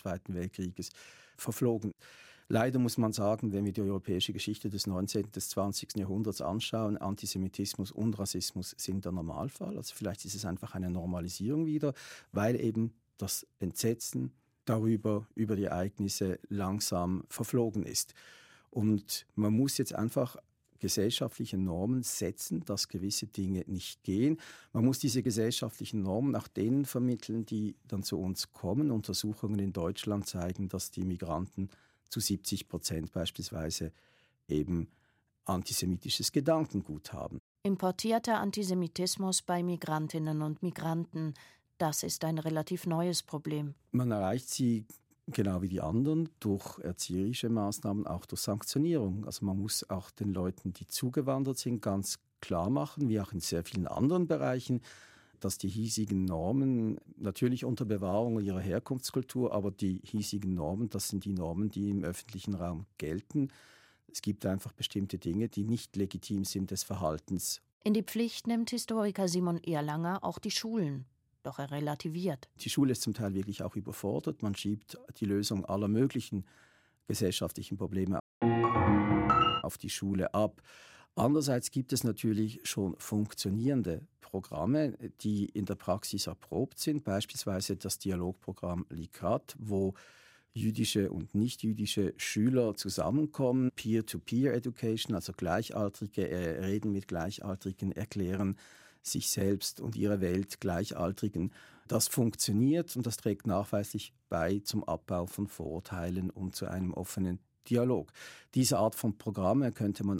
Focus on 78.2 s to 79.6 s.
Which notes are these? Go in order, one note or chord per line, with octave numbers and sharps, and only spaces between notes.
A#2
C#6
F1
G#2
C#2
E6
F7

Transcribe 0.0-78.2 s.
Zweiten Weltkrieges verflogen. Leider muss man sagen, wenn wir die europäische Geschichte des 19. des 20. Jahrhunderts anschauen, Antisemitismus und Rassismus sind der Normalfall. Also vielleicht ist es einfach eine Normalisierung wieder, weil eben das Entsetzen darüber, über die Ereignisse langsam verflogen ist. Und man muss jetzt einfach gesellschaftliche Normen setzen, dass gewisse Dinge nicht gehen. Man muss diese gesellschaftlichen Normen auch denen vermitteln, die dann zu uns kommen. Untersuchungen in Deutschland zeigen, dass die Migranten zu 70 Prozent beispielsweise eben antisemitisches Gedankengut haben. Importierter Antisemitismus bei Migrantinnen und Migranten, das ist ein relativ neues Problem. Man erreicht sie genau wie die anderen durch erzieherische Maßnahmen, auch durch Sanktionierung. Also man muss auch den Leuten, die zugewandert sind, ganz klar machen, wie auch in sehr vielen anderen Bereichen, dass die hiesigen Normen natürlich unter Bewahrung ihrer Herkunftskultur, aber die hiesigen Normen, das sind die Normen, die im öffentlichen Raum gelten. Es gibt einfach bestimmte Dinge, die nicht legitim sind des Verhaltens. In die Pflicht nimmt Historiker Simon Erlanger auch die Schulen. Doch er relativiert. Die Schule ist zum Teil wirklich auch überfordert. Man schiebt die Lösung aller möglichen gesellschaftlichen Probleme